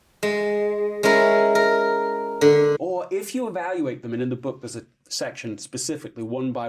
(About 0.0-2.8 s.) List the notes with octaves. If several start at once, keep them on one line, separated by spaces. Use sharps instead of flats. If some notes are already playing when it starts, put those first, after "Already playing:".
G#3
G#3 C#4 E4 A#4
A#4
D3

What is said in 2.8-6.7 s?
Or if you evaluate them, and in the book there's a section specifically, one by